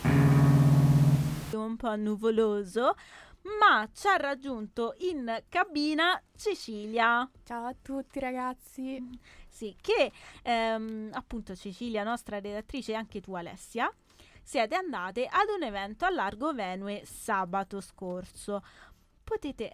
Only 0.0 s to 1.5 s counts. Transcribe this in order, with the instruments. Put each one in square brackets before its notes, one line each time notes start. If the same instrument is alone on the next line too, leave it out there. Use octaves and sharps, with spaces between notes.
[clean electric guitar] D#2 A#2 C#3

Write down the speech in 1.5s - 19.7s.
un po' nuvoloso, ma ci ha raggiunto in cabina Cecilia. Ciao a tutti ragazzi. Sì, che ehm, appunto Cecilia, nostra redattrice, e anche tu Alessia, siete andate ad un evento a Largo Venue sabato scorso. Potete